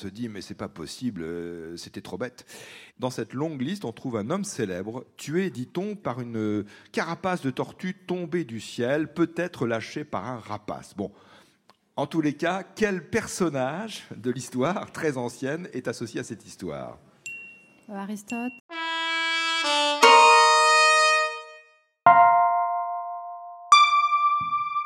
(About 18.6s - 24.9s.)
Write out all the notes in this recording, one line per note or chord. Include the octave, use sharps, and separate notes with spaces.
E4
D4
A#4 C#5 D#5 C6
F5 A#5 C6
D6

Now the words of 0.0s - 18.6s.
se dit mais c'est pas possible, euh, c'était trop bête. Dans cette longue liste, on trouve un homme célèbre, tué, dit-on, par une euh, carapace de tortue tombée du ciel, peut-être lâchée par un rapace. Bon, en tous les cas, quel personnage de l'histoire très ancienne est associé à cette histoire? Aristote.